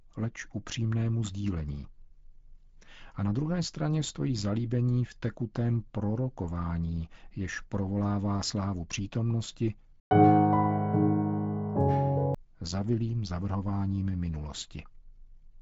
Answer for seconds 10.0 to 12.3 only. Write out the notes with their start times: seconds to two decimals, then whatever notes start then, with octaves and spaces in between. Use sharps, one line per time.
10.11 G#2 D#3 F#5
10.53 B5
10.93 G#2 D#3
11.75 F#2 C#3 G#5
12.17 B4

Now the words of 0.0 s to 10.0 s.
leč upřímnému sdílení. A na druhé straně stojí zalíbení v tekutém prorokování, jež provolává slávu přítomnosti